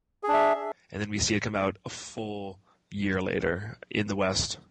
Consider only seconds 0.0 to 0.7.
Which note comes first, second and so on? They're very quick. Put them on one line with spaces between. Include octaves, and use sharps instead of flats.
G#4 D4 E5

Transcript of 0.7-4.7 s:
and then we see it come out a full year later in the West.